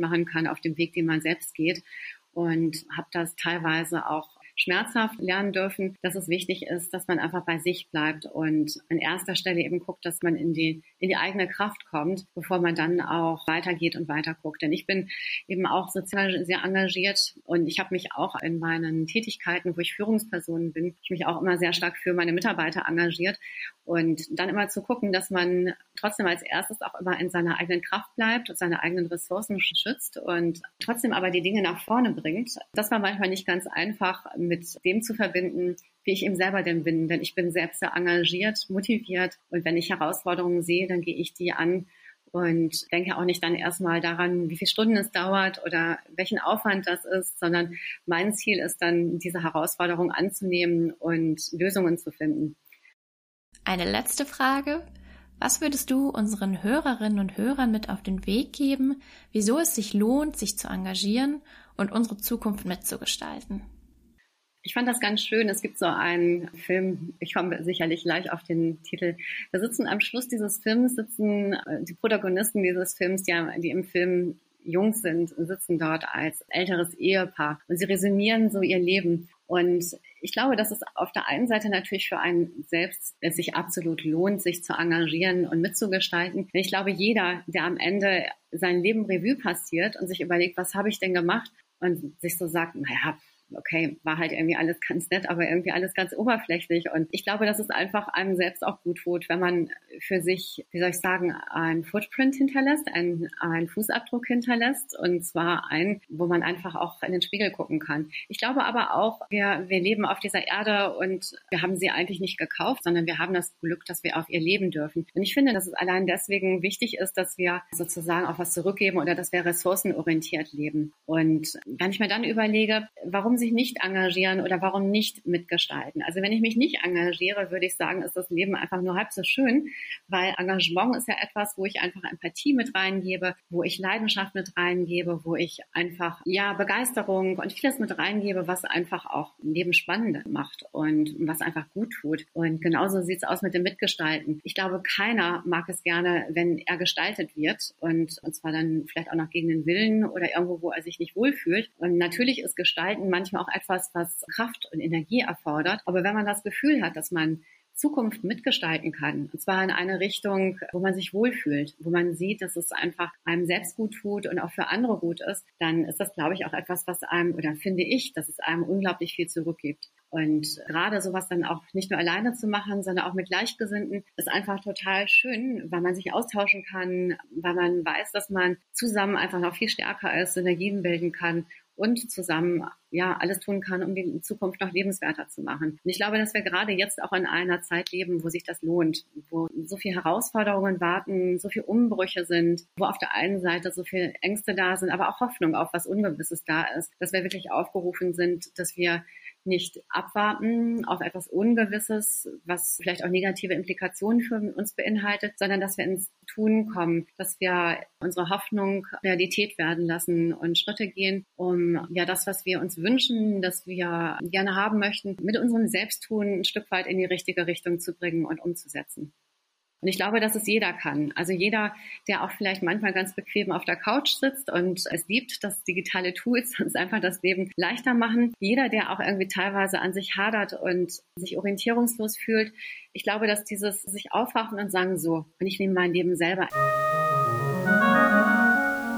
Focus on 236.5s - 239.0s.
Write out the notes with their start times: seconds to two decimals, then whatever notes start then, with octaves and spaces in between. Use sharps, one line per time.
236.53 C#3 D#5
236.90 D#3
237.10 C#3
237.24 A#2
237.38 C#3
237.53 F#3
237.66 G#3 F#5
237.81 A#3 C#5
237.94 C#4 D#5
238.09 G#3 F#5
238.23 A#3 F#5
238.52 C#4
238.80 A#3